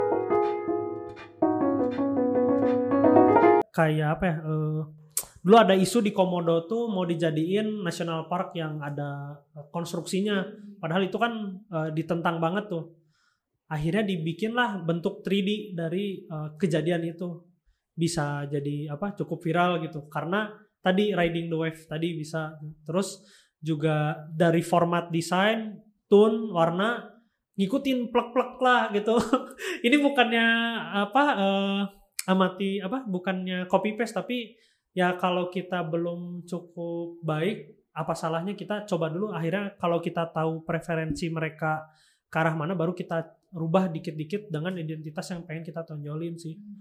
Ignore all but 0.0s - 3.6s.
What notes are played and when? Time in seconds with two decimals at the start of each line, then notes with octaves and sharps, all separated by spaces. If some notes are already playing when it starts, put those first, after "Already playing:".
Already playing: G#4 A#4 B4
0.12 F#4 A#4
0.30 F4 G#4
0.68 F4 G#4
1.42 D#4 F#4
1.61 C#4 F4
1.79 B3
1.98 C#4
2.17 B3
2.35 B3
2.48 C#4
2.62 B3
2.91 C#4
3.04 B3 D#4
3.16 D#4 F#4
3.28 G#4
3.36 A#4
3.42 F4 G#4